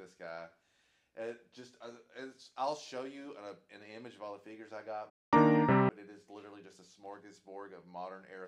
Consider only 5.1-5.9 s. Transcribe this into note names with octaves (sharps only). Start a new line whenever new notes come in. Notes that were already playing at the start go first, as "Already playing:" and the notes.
D#3 A#3 D4 A#5 D6
C3 G3 C4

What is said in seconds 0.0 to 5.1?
this guy. It just, uh, I'll show you an, an image of all the figures I got,